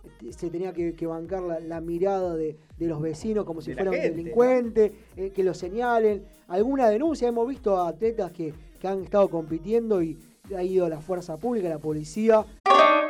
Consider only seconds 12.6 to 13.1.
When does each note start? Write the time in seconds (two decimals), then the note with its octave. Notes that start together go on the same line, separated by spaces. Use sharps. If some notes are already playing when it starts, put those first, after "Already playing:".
12.66 G4
12.70 C#5
12.74 D4
12.79 D#4